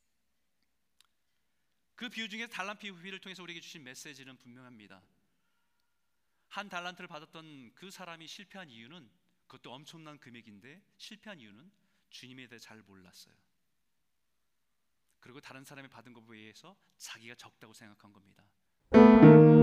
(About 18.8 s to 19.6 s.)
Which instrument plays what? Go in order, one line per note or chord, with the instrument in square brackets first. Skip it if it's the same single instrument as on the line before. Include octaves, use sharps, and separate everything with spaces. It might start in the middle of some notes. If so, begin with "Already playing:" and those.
[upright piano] A3 [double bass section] B3
[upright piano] D#3 [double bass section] A#3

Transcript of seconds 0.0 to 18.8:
그 비유 중에 달란트 비유를 통해서 우리에게 주신 메시지는 분명합니다. 한 달란트를 받았던 그 사람이 실패한 이유는 그것도 엄청난 금액인데 실패한 이유는 주님에 대해 잘 몰랐어요. 그리고 다른 사람이 받은 것에 의해서 자기가 적다고 생각한 겁니다.